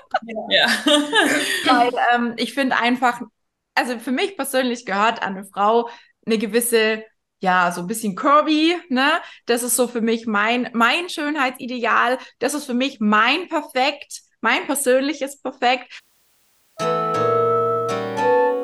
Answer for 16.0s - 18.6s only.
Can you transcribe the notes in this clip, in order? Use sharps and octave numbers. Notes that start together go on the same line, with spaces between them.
E3 A3 B3 E5
A#2 D#4 C#5
G3 C#4 F#4
B3 C#4 A5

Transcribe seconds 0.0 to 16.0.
Ja. weil ähm, ich finde einfach, also für mich persönlich gehört an eine Frau eine gewisse ja, so ein bisschen curvy, ne? Das ist so für mich mein, mein Schönheitsideal. Das ist für mich mein Perfekt mein persönliches Perfekt.